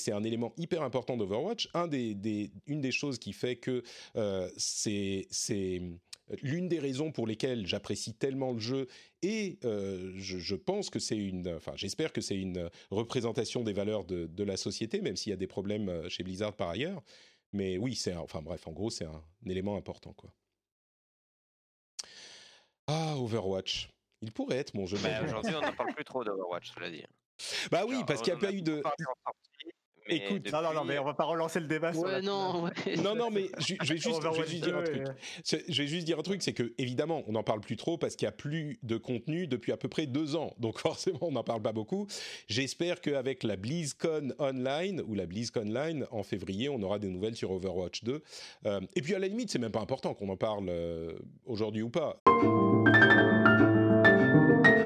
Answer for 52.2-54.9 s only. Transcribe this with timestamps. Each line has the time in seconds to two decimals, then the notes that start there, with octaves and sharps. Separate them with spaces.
52.27 A#3 C6
52.42 A2
52.56 G3
52.72 A2
52.86 A2 G6
52.94 A6
53.01 A2 G6
53.10 A6
53.16 A3 G6
53.31 A3
53.45 A2 F6
53.60 A2
53.75 A3
53.90 A3
54.04 G3 A6
54.20 C3
54.34 D#3
54.49 A#3
54.64 A3 A#6